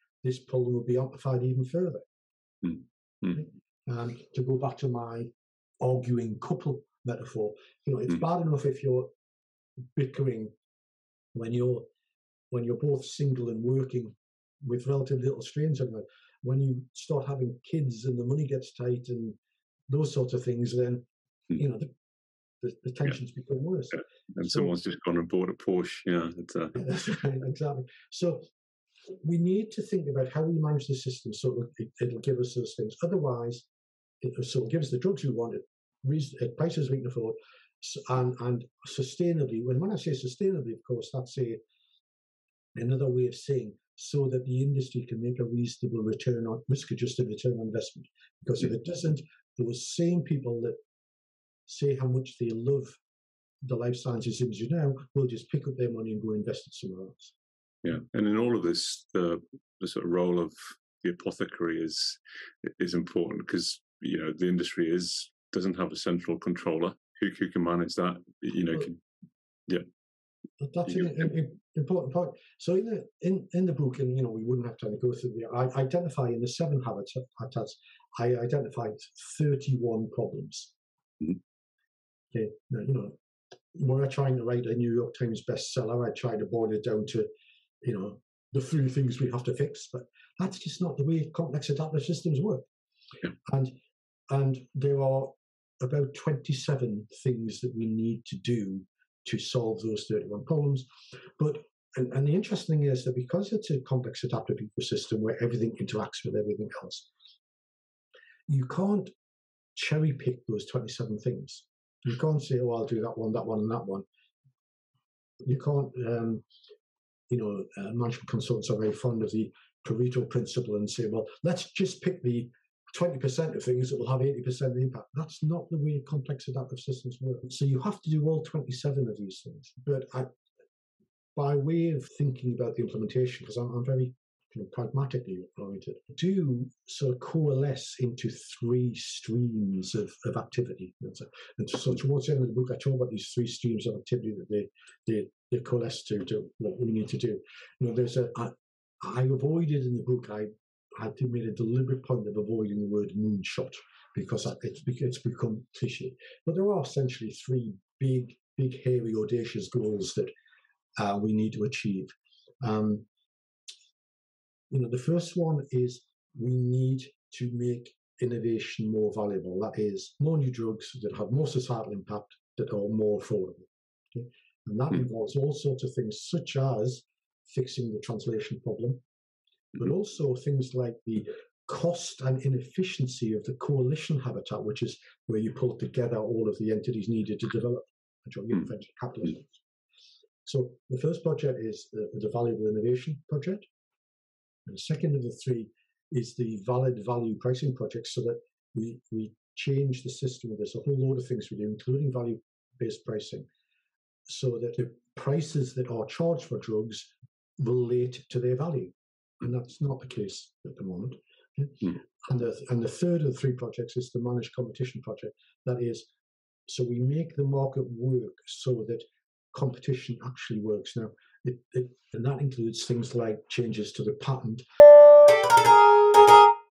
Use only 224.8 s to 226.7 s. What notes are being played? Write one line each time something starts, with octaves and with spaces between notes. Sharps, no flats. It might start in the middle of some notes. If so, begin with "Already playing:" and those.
Already playing: D4
G4 A4
B4
A#4
A4
G#4 A#4
G#4 A#4
G#4 A#4